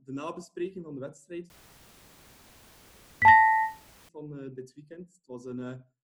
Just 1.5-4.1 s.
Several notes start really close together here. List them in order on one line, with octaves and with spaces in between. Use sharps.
B6 A5 A#6